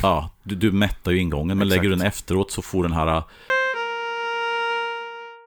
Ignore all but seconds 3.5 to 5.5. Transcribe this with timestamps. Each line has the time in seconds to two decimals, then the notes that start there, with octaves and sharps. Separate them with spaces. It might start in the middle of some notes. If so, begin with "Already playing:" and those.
Already playing: C5
3.76 A#4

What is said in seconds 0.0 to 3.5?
Ja, du, du mättar ju ingången, men Exakt. lägger du den efteråt så får den här,